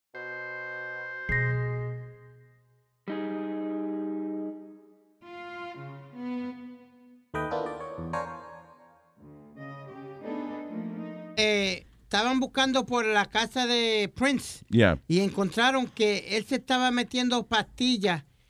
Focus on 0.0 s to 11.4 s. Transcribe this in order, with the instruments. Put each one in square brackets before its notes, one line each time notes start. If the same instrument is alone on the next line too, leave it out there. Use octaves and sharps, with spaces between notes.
[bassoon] B2 [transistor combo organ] C5
[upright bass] B2 [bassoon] G#3 [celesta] A#6 C7
[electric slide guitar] G3 D#4 G#4
[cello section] F4
C#3
B3
[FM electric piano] D#2 A3 B4 D#5 G5
A#3 B3 D4 E4 F4 A4
D5
C#5
E2
D4 A#4 C5 C#5 F5 G#5
[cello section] D2
C#3 D#5
C#3 G4
A3 B3 D4 D#4 G#4 A4
F3 A3 A#3
D#4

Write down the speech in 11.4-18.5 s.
eh, estaban buscando por la casa de Prince Yeah. y encontraron que él se estaba metiendo pastillas